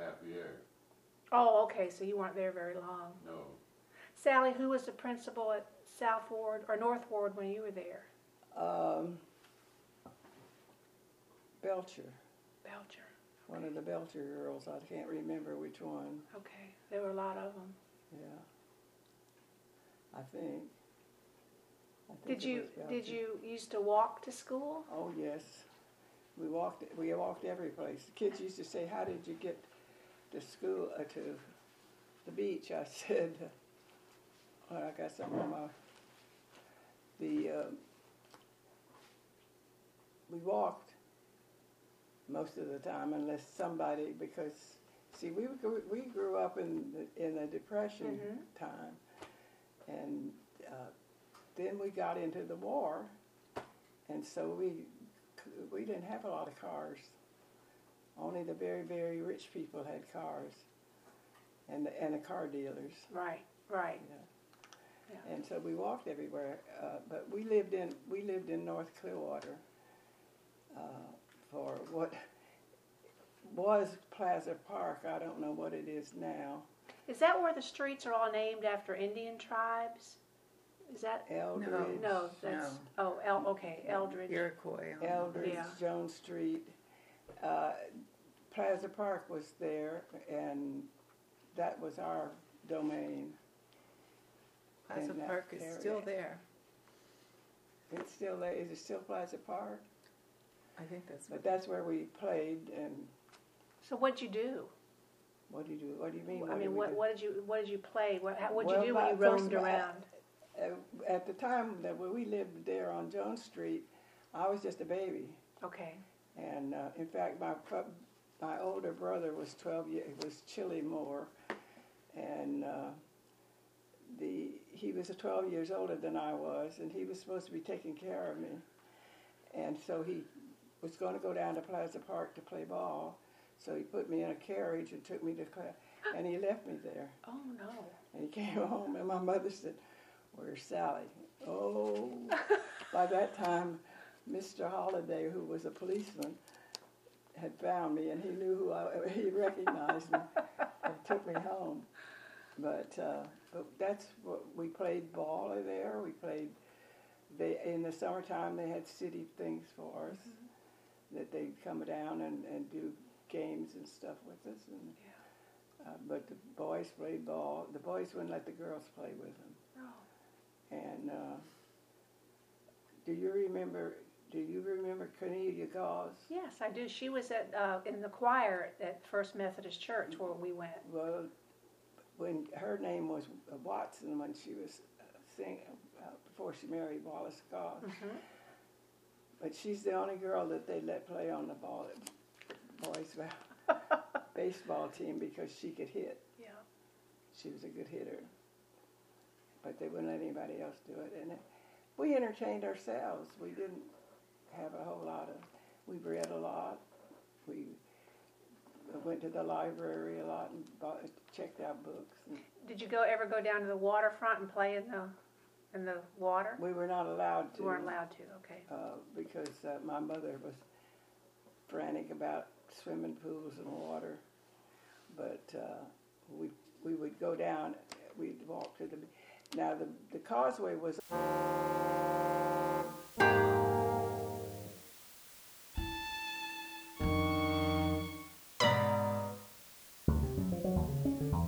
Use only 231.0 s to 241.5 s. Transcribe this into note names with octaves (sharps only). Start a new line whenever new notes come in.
D#2 F3
F2 G#2 A#3 G4 G#4
E4 A5
F2 D#3 F3 D4 C#6
G#2 B2 B4 D5 A#5 B5
D2
C3
F#2
F3
F#3
D#2
C#3
C#4
D3
E2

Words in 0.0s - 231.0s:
half a year. Oh, okay, so you weren't there very long. No, Sally, who was the principal at South Ward or North Ward when you were there? Um, Belcher, Belcher. one of the Belcher girls. I can't remember which one. Okay, there were a lot of them. Yeah, I think. I think Did you did you used to walk to school? Oh yes, we walked. We walked every place. The kids used to say, "How did you get to school uh, to the beach?" I said, "Oh, I got something on my." The uh, we walked most of the time, unless somebody because see we grew, we grew up in the, in the depression Mhm. time, and uh, then we got into the war, and so we we didn't have a lot of cars. Only the very, very rich people had cars, and the, and the car dealers. Right, right. Yeah. And so we walked everywhere. Uh, but we lived in we lived in North Clearwater uh, for what was Plaza Park. I don't know what it is now. Is that where the streets are all named after Indian tribes? Is that Eldridge, no? no That's oh, El, okay, Eldridge. Iroquois. Eldridge, Yeah. Jones Street. Uh, Plaza Park was there, and that was our domain. Plaza in that Park is area. still there. It's still there. Is it still Plaza Park? I think that's But that's where we played. And So what'd you do? what do you do? What do you mean? I do mean, we what, do? what did you what did you play? What how, what'd Well, you do when my- you first roamed of all, around? Uh, at the time that when we lived there on Jones Street, I was just a baby. Okay. And uh, in fact, my my older brother was 12 years, was Chili Moore, and uh, the he was 12 years older than I was, and he was supposed to be taking care of me. And so he was going to go down to Plaza Park to play ball. So he put me in a carriage and took me to class, and he left me there. Oh no. And he came home, and my mother said, Where's Sally? Oh, by that time, Mr. Holliday, who was a policeman, had found me, and he knew who I, he recognized me, and took me home. But, uh, but that's what we played ball there. We played. They in the summertime they had city things for us that they'd come down and, and do games and stuff with us. And, uh, but the boys played ball. The boys wouldn't let the girls play with them. Oh. And uh, do you remember? Do you remember Cornelia Gauze? Yes, I do. She was at uh, in the choir at First Methodist Church where we went. Well, when her name was Watson, when she was uh, singing uh, before she married Wallace Gauze, Mhm. but she's the only girl that they let play on the ball, boys baseball team because she could hit. Yeah. She was a good hitter. But they wouldn't let anybody else do it. And it, we entertained ourselves. We didn't have a whole lot of, we read a lot. We went to the library a lot and bought, checked out books. Did you go ever go down to the waterfront and play in the in the water? we were not allowed to. You weren't allowed to. Okay. Uh, because uh, my mother was frantic about swimming pools and water. But uh, we, we would go down, we'd walk to the, now the, the causeway was